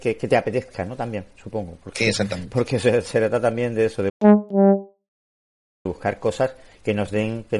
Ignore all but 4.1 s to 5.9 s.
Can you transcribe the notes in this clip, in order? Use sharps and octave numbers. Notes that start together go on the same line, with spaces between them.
G#3
G3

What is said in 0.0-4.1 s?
que, te apetezca, ¿no? También, supongo. Porque, sí, exactamente. Porque se, trata también de eso, de